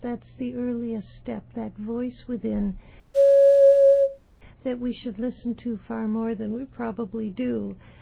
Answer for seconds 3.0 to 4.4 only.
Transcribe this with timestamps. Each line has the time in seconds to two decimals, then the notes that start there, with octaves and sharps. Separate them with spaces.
3.16 C#5